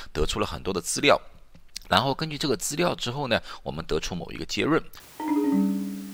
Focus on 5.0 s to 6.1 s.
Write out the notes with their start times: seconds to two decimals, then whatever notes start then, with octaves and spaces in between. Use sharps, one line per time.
5.20 D#4
5.28 D4
5.36 G#4
5.44 C#4
5.52 G3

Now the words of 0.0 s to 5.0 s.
得出了很多的资料，然后根据这个资料之后呢，我们得出某一个结论，